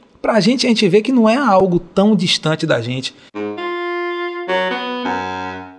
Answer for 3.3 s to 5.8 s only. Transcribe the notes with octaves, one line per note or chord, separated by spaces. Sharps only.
G#2
F4
F#3
B3
F#2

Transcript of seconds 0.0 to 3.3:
pra gente, a gente vê que não é algo tão distante da gente,